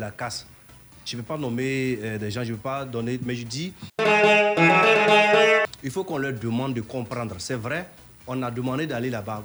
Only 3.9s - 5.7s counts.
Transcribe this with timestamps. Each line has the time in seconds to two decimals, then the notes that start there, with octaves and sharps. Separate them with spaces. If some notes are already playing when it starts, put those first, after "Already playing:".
3.99 A3
4.05 G#3
4.23 G#3
4.57 E3
4.70 F#3
4.83 A3
4.95 G#3
5.08 G#3
5.33 A3